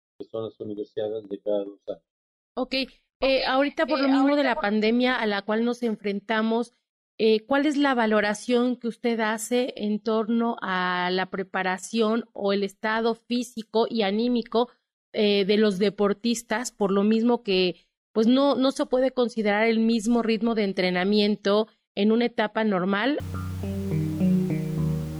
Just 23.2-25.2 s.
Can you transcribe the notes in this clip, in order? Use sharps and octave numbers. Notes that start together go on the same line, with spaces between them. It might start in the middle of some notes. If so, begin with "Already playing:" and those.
Already playing: F#2 D#3
F#2
G3
D#3
F#3
D#3
D#2